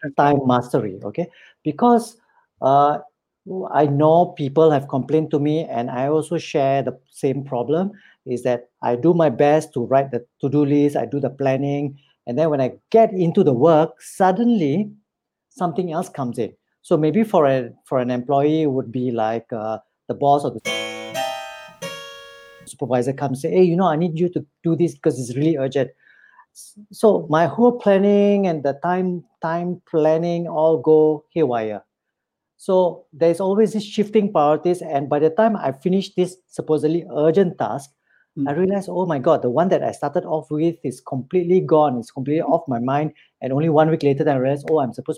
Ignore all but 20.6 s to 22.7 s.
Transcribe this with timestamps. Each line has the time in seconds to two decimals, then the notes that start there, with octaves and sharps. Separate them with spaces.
20.65 A2 B4 C#5 C6 C#6
21.14 D#5 E5 G5 A5 A#5
21.82 A#4 C#5